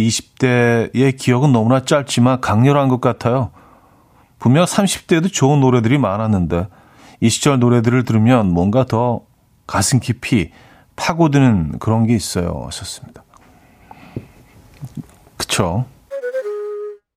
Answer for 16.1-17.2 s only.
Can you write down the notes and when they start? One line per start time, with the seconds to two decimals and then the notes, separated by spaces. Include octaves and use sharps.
16.11 C#5
16.22 B4
16.33 C5
16.43 G#4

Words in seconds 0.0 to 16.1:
20대의 기억은 너무나 짧지만 강렬한 것 같아요. 분명 30대에도 좋은 노래들이 많았는데 이 시절 노래들을 들으면 뭔가 더 가슴 깊이 파고드는 그런 게 있어요. 하셨습니다. 그쵸.